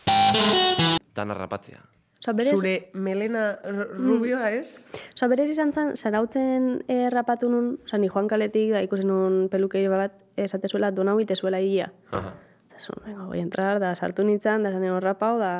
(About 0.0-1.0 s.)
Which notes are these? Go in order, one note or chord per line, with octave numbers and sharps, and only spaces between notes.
G#2 G5
G#3 A3
F#4
E3